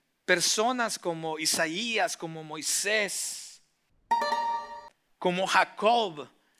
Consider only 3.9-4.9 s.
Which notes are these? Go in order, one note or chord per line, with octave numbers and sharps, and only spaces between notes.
A#5
D5
A#5